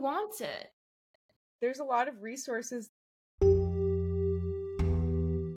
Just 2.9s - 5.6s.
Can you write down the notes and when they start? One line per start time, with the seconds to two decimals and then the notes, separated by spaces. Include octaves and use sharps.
3.42 F2 G4
4.79 E2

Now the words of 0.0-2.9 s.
wants it? there's a lot of resources